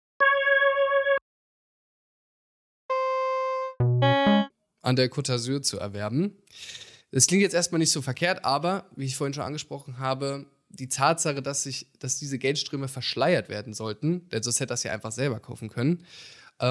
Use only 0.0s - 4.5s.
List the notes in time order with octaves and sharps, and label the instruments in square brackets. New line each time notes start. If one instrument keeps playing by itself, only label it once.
[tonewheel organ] C#5
[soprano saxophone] C5
[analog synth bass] B2
[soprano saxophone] C#4
[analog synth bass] G#3